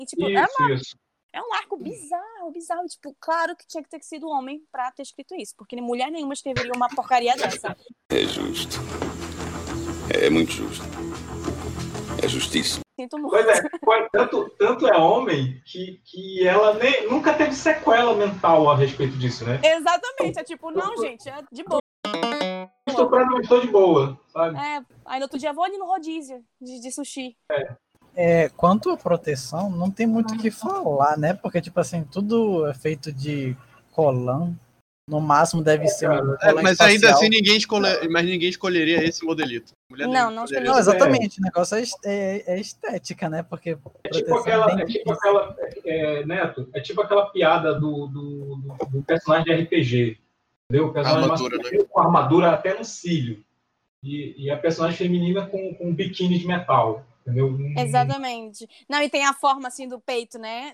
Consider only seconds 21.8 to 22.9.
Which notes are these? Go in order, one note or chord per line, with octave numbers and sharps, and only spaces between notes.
G#3
E3
A#3
D4
F#3